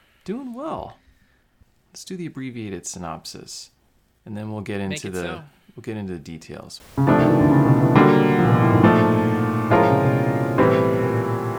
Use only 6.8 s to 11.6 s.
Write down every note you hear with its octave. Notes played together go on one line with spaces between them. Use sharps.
C#3
C3 F3 A3 D4
D#3
E3
D3
C#3
B2
E3
D3 F#3 G3 A#3
F3
A#2
B2
A2
G#2
A#2 F3 A3
A2 F3 G#3 C#4 F4 A#4
A#2
C#3
C3
B2
A2 E3 G3 C4
A#2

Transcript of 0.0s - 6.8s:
Doing well. Let's do the abbreviated synopsis and then we'll get into the so. we'll get into the details.